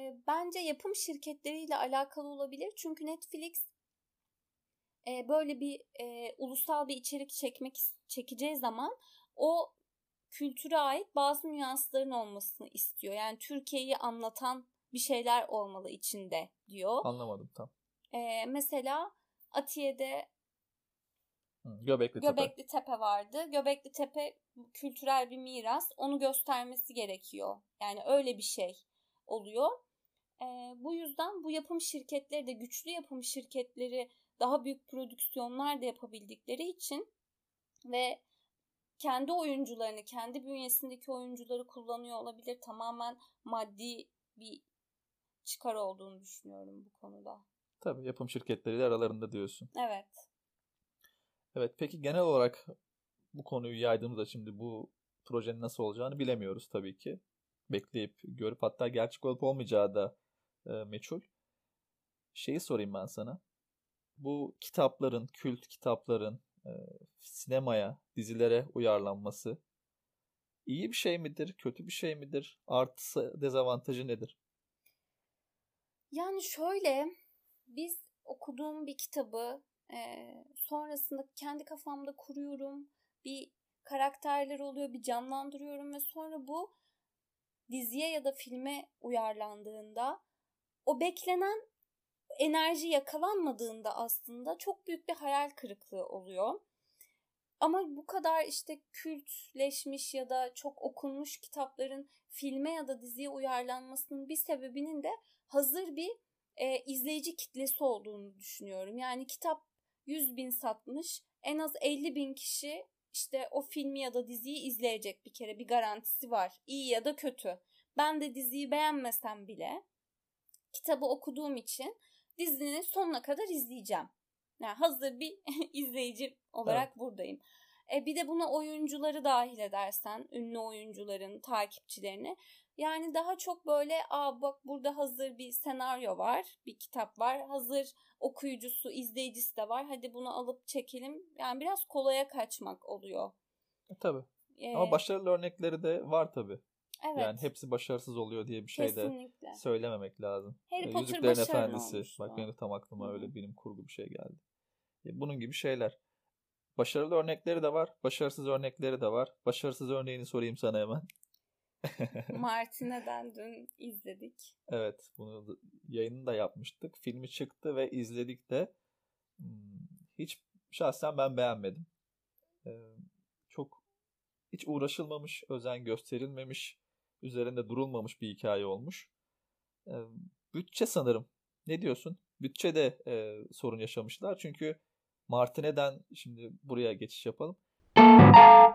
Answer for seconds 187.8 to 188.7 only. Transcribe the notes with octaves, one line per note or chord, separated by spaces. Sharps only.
A#3 A4
G#2 D3 F3 F#3 B3
A4 F5 A5 A#5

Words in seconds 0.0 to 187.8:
bence yapım şirketleriyle alakalı olabilir. Çünkü Netflix e, böyle bir e, ulusal bir içerik çekmek çekeceği zaman o kültüre ait bazı nüansların olmasını istiyor. Yani Türkiye'yi anlatan bir şeyler olmalı içinde diyor. Anlamadım tam. E, mesela Atiye'de Göbekli, Göbekli Tepe. Tepe vardı. Göbekli Tepe kültürel bir miras. Onu göstermesi gerekiyor. Yani öyle bir şey oluyor. E, bu yüzden bu yapım şirketleri de güçlü yapım şirketleri daha büyük prodüksiyonlar da yapabildikleri için ve kendi oyuncularını, kendi bünyesindeki oyuncuları kullanıyor olabilir. Tamamen maddi bir çıkar olduğunu düşünüyorum bu konuda. Tabii yapım şirketleriyle aralarında diyorsun. Evet. Evet peki genel olarak bu konuyu yaydığımızda şimdi bu projenin nasıl olacağını bilemiyoruz tabii ki. Bekleyip görüp hatta gerçek olup olmayacağı da e, meçhul. Şeyi sorayım ben sana. Bu kitapların, kült kitapların e, sinemaya, dizilere uyarlanması iyi bir şey midir, kötü bir şey midir? Artısı, dezavantajı nedir? Yani şöyle, biz okuduğum bir kitabı e, sonrasında kendi kafamda kuruyorum. Bir karakterler oluyor, bir canlandırıyorum ve sonra bu diziye ya da filme uyarlandığında o beklenen enerji yakalanmadığında aslında çok büyük bir hayal kırıklığı oluyor. Ama bu kadar işte kültleşmiş ya da çok okunmuş kitapların filme ya da diziye uyarlanmasının bir sebebinin de hazır bir e, izleyici kitlesi olduğunu düşünüyorum. Yani kitap 100 bin satmış en az 50 bin kişi işte o filmi ya da diziyi izleyecek bir kere bir garantisi var. İyi ya da kötü. Ben de diziyi beğenmesem bile kitabı okuduğum için dizinin sonuna kadar izleyeceğim. Yani hazır bir izleyici olarak evet. buradayım. E bir de buna oyuncuları dahil edersen, ünlü oyuncuların takipçilerini. Yani daha çok böyle aa bak burada hazır bir senaryo var, bir kitap var. Hazır okuyucusu, izleyicisi de var. Hadi bunu alıp çekelim. Yani biraz kolaya kaçmak oluyor. E, tabii. Ee, Ama başarılı örnekleri de var tabii. Evet. Yani hepsi başarısız oluyor diye bir şey Kesinlikle. de söylememek lazım. Harry Potter Yüzüklerin Efendisi. Olmuştu. Bak benim tam aklıma Hı-hı. öyle bilim kurgu bir şey geldi. Bunun gibi şeyler. Başarılı örnekleri de var, başarısız örnekleri de var. Başarısız örneğini sorayım sana hemen. Martine'den dün izledik. Evet, bunu yayını da yapmıştık. Filmi çıktı ve izledik de hmm, hiç şahsen ben beğenmedim. Ee, çok hiç uğraşılmamış, özen gösterilmemiş, üzerinde durulmamış bir hikaye olmuş. Ee, bütçe sanırım. Ne diyorsun? Bütçede e, sorun yaşamışlar. Çünkü Martine'den şimdi buraya geçiş yapalım.